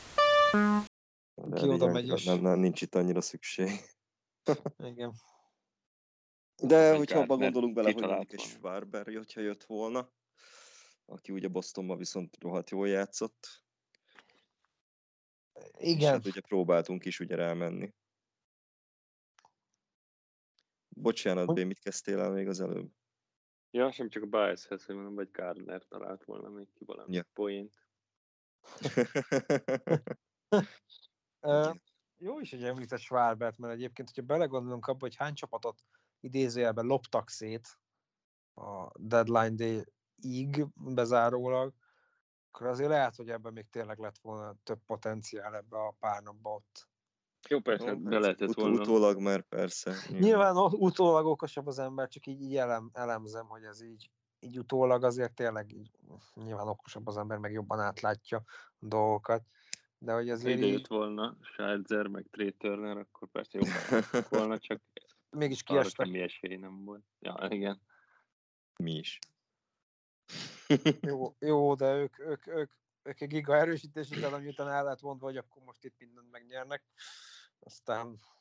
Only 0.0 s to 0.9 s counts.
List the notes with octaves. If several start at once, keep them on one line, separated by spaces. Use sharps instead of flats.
D5
G#3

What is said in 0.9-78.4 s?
De Ki oda megy és... nem, nem, nincs itt annyira szükség. Igen. De hogyha abban gondolunk bele, hogy mondjuk egy Schwarber, hogyha jött volna, aki ugye Bostonban viszont rohadt jól játszott. Igen. És hát ugye próbáltunk is ugye rámenni. Bocsánat, B, mit kezdtél el még az előbb? Ja, sem csak a Biashez, hogy mondom, vagy Gardner talált volna még ki valami ja. poént. uh, jó is, hogy említett Schwarbert, mert egyébként, hogyha belegondolunk abba, hogy hány csapatot idézőjelben loptak szét a deadline day ig bezárólag, akkor azért lehet, hogy ebben még tényleg lett volna több potenciál ebbe a pár napba ott. Jó, persze, Jó, be hát lehetett ut- volna. Utólag már persze. Nyilván o- utólag okosabb az ember, csak így, így elem, elemzem, hogy ez így, így utólag azért tényleg így, nyilván okosabb az ember, meg jobban átlátja a dolgokat. De hogy azért ide jött volna Scherzer, meg Trey Turner, akkor persze jó lettek volna, csak mégis arra kiestek. semmi esély nem volt. Ja, igen. Mi is. Jó, jó, de ők, ők, ők, ők egy giga erősítés után, miután el lehet mondva, hogy akkor most itt mindent megnyernek. Aztán